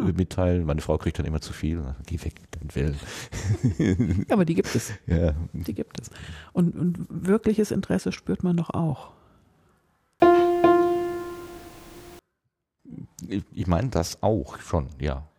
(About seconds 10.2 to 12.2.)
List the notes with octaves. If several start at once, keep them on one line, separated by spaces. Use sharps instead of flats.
F4
F4